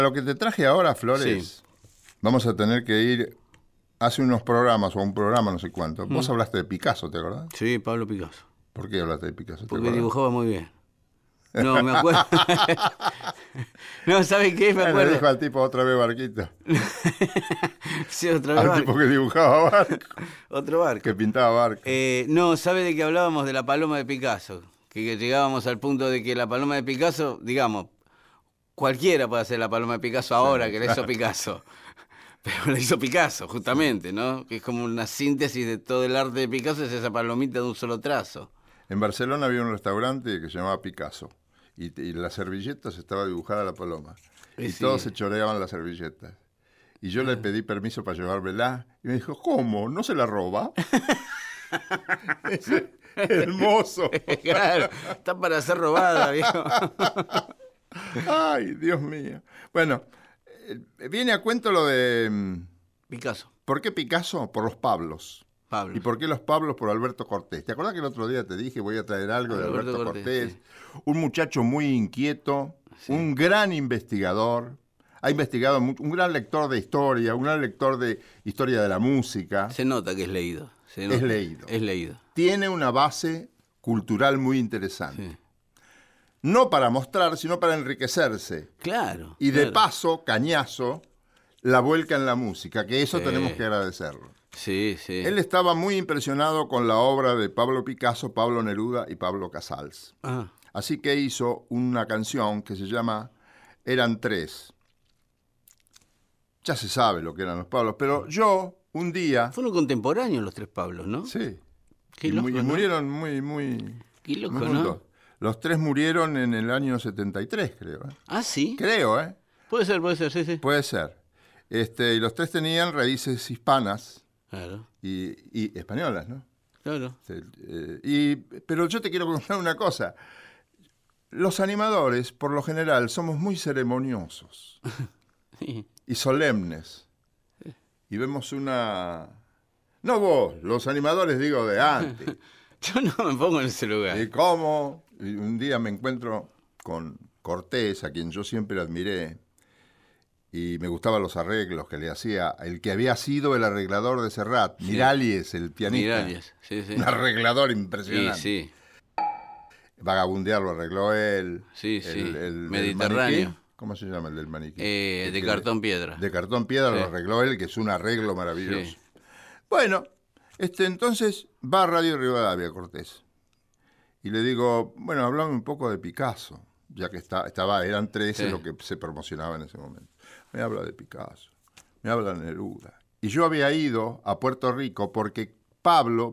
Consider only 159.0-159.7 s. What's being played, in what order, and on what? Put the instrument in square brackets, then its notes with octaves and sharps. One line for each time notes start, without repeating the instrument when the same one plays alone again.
[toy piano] G#5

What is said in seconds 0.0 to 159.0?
lo que te traje ahora, Flores, Sí. vamos a tener que ir hace unos programas o un programa, no sé cuánto. Mm. Vos hablaste de Picasso, ¿te acordás? Sí, Pablo Picasso. ¿Por qué hablaste de Picasso? ¿Te Porque acordás? dibujaba muy bien. No, me acuerdo. no, ¿sabe qué? Me Le acuerdo. dijo al tipo otra vez barquito. Sí, otra vez Al barco. tipo que dibujaba barco, Otro barco. que pintaba barco. Eh, no, ¿sabe de que hablábamos de la paloma de Picasso? Que, que llegábamos al punto de que la paloma de Picasso, digamos, cualquiera puede hacer la paloma de Picasso ahora que la hizo Picasso. Pero la hizo Picasso, justamente, ¿no? Que es como una síntesis de todo el arte de Picasso, es esa palomita de un solo trazo. En Barcelona había un restaurante que se llamaba Picasso. Y, y en las servilletas estaba dibujada la paloma. Y Y sí. todos se choreaban las servilletas. Y yo le pedí permiso para llevármela. Y me dijo, ¿cómo? ¿No se la roba? hermoso. claro, está para ser robada, viejo. Ay, Dios mío. Bueno, eh, viene a cuento lo de... mm, Picasso, ¿Por qué Picasso? Por los Pablos. ¿Y por qué los Pablos? Por Alberto Cortés. ¿Te acuerdas que el otro día te dije voy a traer algo de Alberto Cortés? Un muchacho muy inquieto, un gran investigador, ha investigado mucho, un gran lector de historia, un gran lector de historia de la música. Se nota que es leído. se Es leído. Es leído. Tiene una base cultural muy interesante. Sí. No para mostrar, sino para enriquecerse. Claro. Y de paso, cañazo, la vuelca en la música, que eso Sí. tenemos que agradecerlo. Sí, sí. Él estaba muy impresionado con la obra de Pablo Picasso, Pablo Neruda y Pablo Casals. Ah, Así que hizo una canción que se llama Eran tres. Ya se sabe lo que eran los Pablos, pero yo un día... fueron contemporáneos los tres Pablos, ¿no? Sí. Qué y, murieron muy, muy... Qué loco, muy. Los tres murieron en el año 73, creo. ¿eh? Ah, sí. Creo, ¿eh? Puede ser, puede ser, sí, sí. Puede ser. Este, y los tres tenían raíces hispanas Claro, y, y españolas, ¿no? claro. Eh, y, pero yo te quiero contar una cosa. Los animadores, por lo general, somos muy ceremoniosos Sí. y solemnes. Y vemos una... No vos, los animadores digo de antes. Yo no me pongo en ese lugar. ¿Y cómo? Y un día me encuentro con Cortés, a quien yo siempre admiré, y me gustaban los arreglos que le hacía el que había sido el arreglador de Serrat, Miralles, el pianista. Miralles, sí, sí. Un arreglador Sí, impresionante. sí.